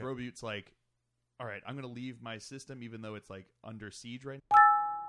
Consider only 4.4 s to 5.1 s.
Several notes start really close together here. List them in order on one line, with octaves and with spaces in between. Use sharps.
G#5 E6 A6